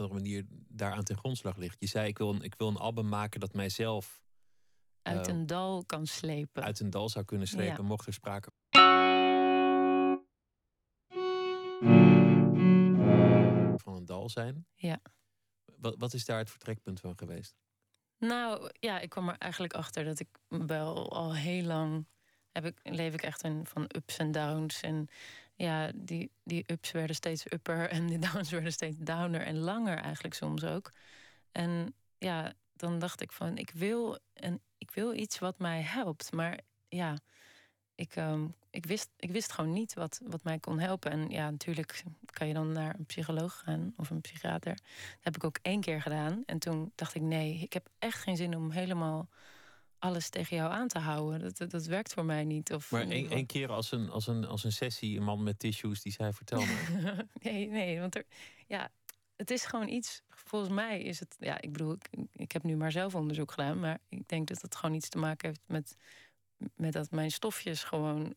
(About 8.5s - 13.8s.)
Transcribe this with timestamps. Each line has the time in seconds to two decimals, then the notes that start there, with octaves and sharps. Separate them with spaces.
8.75 C#4 F#4 E6 F7
11.14 F#4
11.84 A#2 D3 F#3
12.55 F#3
12.96 F2 G#2 B2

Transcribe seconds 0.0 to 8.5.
andere manier daaraan ten grondslag ligt. Je zei, ik wil een, ik wil een album maken dat mijzelf... Uit uh, een dal kan slepen. Uit een dal zou kunnen slepen, mocht er sprake